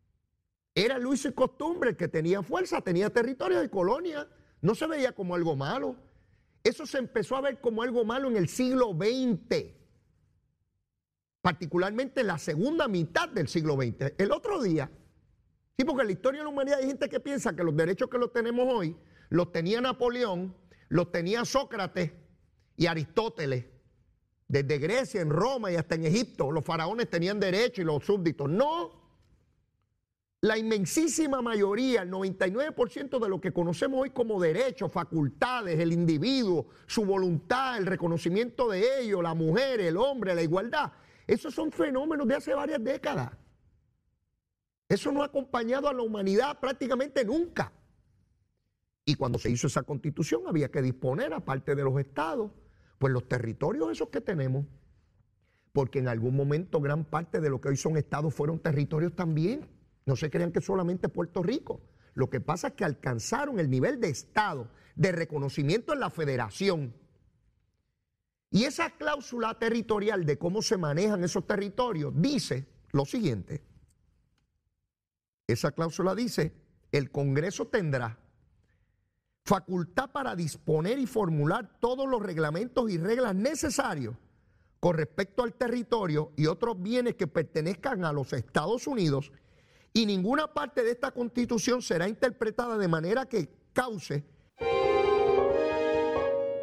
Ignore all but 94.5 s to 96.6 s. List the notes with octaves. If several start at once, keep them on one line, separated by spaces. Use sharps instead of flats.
F4 A#4 C5 G5
G4
G#4
G4
G#4
A#4
G4
C#5
D#4 G#4 A#4 D#5 G#5
A#4
A#4
C#5